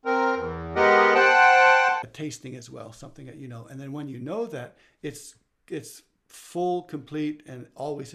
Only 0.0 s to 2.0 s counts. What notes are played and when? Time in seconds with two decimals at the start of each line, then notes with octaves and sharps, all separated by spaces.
0.05 C4 A#4
0.36 E2
0.76 G#3 B3 G4 A#4 D#5 F#5
1.15 C5 F#5 G5 A5 F#6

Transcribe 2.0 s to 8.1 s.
a tasting as well, something that you know. And then when you know that, it's it's full, complete, and always